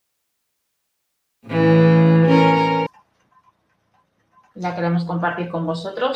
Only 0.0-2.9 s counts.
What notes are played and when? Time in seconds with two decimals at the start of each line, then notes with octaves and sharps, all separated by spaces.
1.46 A2 C#3 E3
2.26 C#4 A#4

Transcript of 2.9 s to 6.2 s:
La queremos compartir con vosotros.